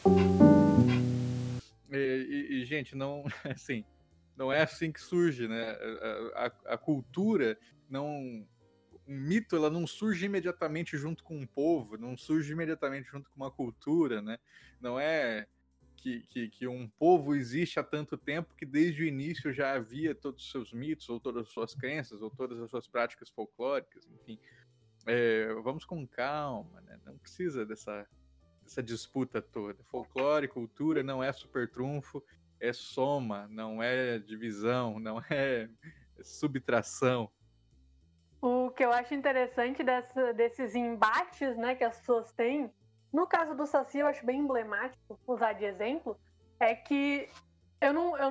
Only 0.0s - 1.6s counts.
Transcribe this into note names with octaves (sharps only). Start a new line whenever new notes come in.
F#2 G4
D#3 G#3 B3 D4
B2